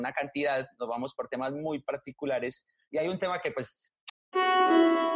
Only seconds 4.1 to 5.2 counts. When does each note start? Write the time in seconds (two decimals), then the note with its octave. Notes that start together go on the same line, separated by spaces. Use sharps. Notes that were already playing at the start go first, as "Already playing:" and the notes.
4.34 F#4
4.68 E4